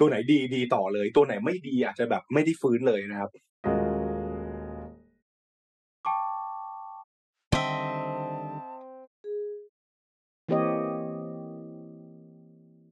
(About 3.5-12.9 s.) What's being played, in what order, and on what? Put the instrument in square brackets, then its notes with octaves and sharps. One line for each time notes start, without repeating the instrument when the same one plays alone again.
[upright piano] D#1 G#3 A#3 F4 F#4 D#5
[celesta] G5 A5 C#6 D6
[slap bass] D3 D#3 G3 [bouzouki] C4 [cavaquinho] D#5 E5 [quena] A5
[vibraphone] G#4
[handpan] E3 A#3 C4 G4 C#5 D#5